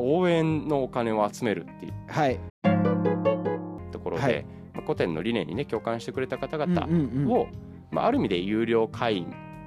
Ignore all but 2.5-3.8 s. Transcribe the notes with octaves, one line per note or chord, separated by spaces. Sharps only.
G#2 F3 C#5 F5
B4 D5
G#4 B4
A4 C#5
G#4 B4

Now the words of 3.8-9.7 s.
ところで、はい。まあ古典の理念にね共感してくれた方うん々うんうん。を、まあ、ある意味で有料会員